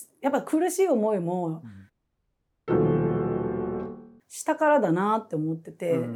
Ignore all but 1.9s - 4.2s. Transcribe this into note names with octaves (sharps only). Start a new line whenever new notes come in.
D#1 B2 D#3 F3 F#3 A4